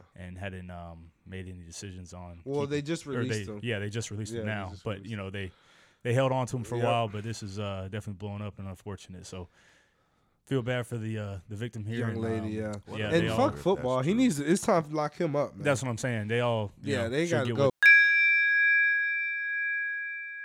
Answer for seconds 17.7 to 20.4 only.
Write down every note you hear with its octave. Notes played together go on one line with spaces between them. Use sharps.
G#6 D7